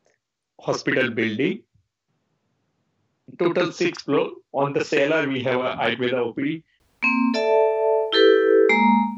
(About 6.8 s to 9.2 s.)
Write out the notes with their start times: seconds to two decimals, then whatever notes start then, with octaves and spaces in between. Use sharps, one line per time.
7.03 A#3 C4
7.34 A4 D5 E5 A5
8.12 E4 G4 A4 B4
8.69 G#3 A#3 A#5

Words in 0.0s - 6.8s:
hospital building. Total six floor. On the cellar, we have a Ayurveda OPD.